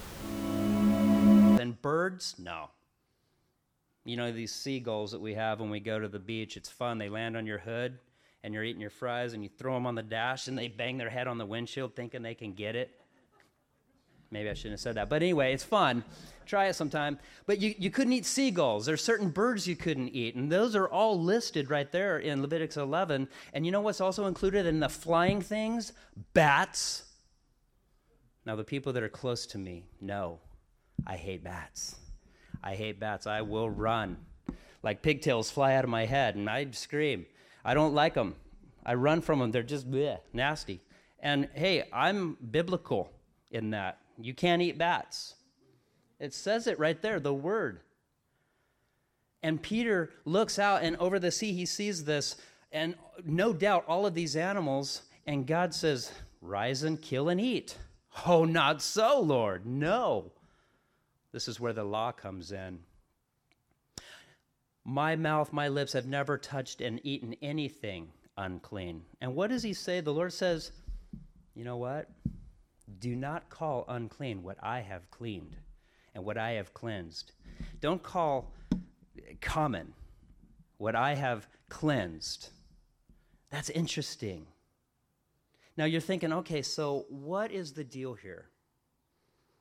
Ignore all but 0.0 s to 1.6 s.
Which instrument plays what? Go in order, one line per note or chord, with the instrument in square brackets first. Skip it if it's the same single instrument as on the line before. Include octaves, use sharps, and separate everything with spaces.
[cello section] G#2 G#3 C#4 E4